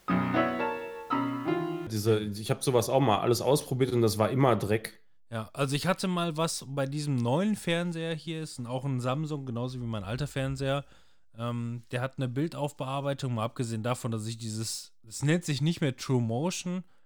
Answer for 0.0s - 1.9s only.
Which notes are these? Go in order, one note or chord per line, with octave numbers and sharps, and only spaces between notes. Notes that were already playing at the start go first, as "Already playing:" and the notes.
B1 F#2 C#4 D#6
B3 E4 F#4 C#5 E5
A#4 C#5 A5
B2 C#4 A#5 B5 D#6 E6
D#3 E3 F4